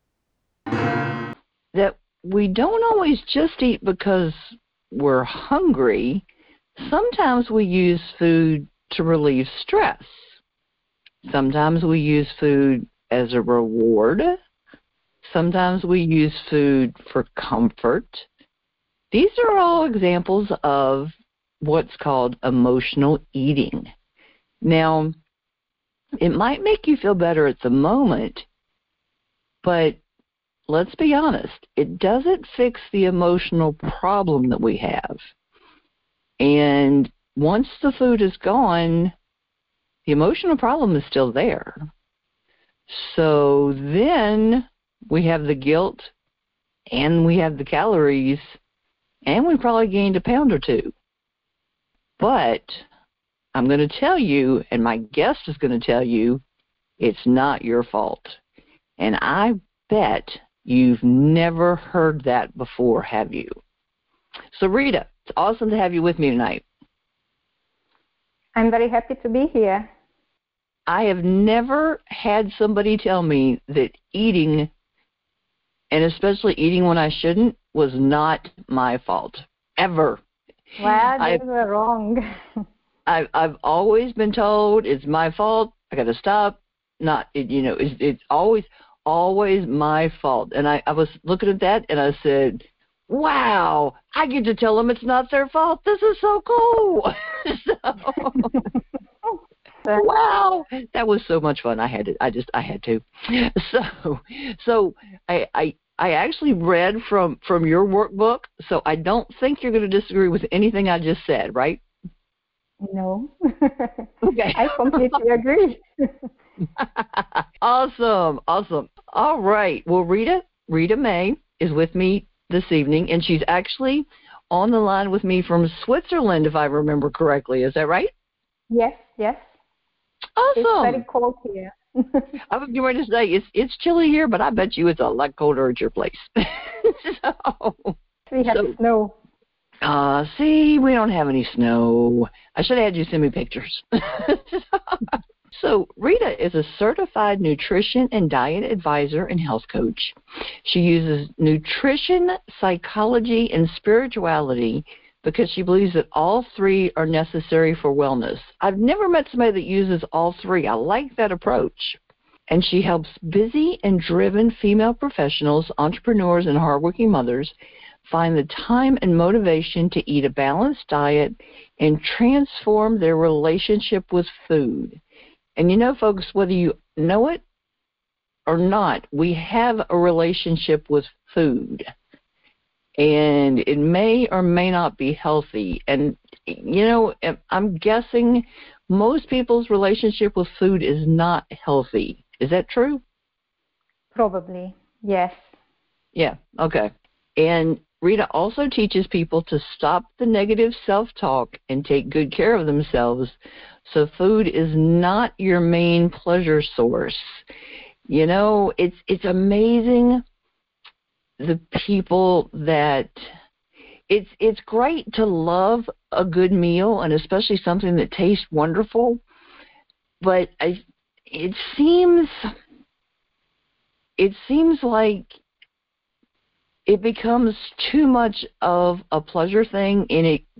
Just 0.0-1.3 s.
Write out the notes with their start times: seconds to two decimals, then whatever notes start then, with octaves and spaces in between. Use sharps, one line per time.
0.66 A2
0.72 A#2
0.78 C#3
0.83 A#2